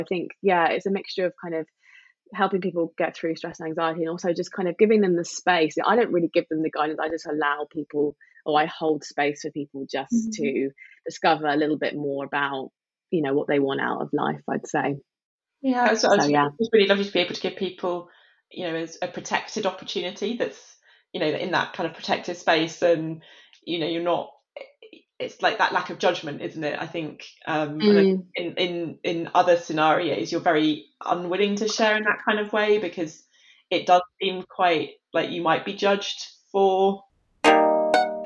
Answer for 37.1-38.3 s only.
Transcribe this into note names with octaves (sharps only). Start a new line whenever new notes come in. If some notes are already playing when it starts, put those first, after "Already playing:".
G3 A#3 D#4
F#5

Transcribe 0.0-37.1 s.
think yeah it's a mixture of kind of helping people get through stress and anxiety and also just kind of giving them the space. I don't really give them the guidance i just allow people or i hold space for people just mm-hmm. to discover a little bit more about you know what they want out of life i'd say. Yeah so, so yeah. it's really lovely to be able to give people you know as a protected opportunity that's you know in that kind of protected space and you know you're not it's like that lack of judgment, isn't it? I think um, mm. in in in other scenarios, you're very unwilling to share in that kind of way because it does seem quite like you might be judged for